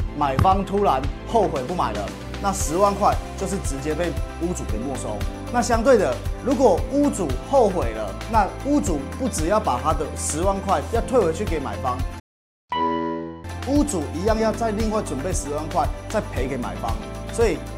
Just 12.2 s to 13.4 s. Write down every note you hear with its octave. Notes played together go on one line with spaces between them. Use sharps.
E2 B5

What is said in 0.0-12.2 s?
买方突然后悔不买了。那十万块就是直接被屋主给没收。那相对的，如果屋主后悔了，那屋主不只要把他的十万块要退回去给买方，